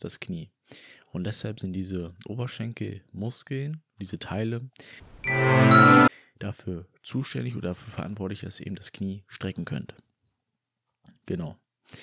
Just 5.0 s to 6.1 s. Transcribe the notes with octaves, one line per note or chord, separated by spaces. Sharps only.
A2 C3 B6 D7
B3 D4 E6 F6